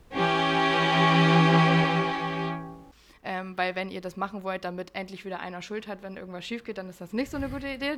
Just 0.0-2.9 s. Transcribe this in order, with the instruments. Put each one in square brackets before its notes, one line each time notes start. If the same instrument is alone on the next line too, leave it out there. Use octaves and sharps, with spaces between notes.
[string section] E3 C#4 G4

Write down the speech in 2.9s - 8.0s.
Ähm, weil wenn ihr das machen wollt, damit endlich wieder einer Schuld hat, wenn irgendwas schief geht, dann ist das nicht so eine gute Idee.